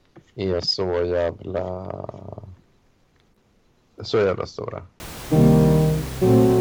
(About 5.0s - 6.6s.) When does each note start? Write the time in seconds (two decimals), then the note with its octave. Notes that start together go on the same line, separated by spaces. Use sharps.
5.31 C2 C3 D#3 G3 A#3
6.21 A#2 F#3 A3 C4